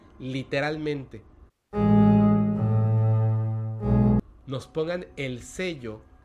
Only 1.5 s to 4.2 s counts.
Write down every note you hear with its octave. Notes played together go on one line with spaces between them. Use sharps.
A1 G#3
A2
B1 G#3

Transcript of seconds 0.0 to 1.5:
literalmente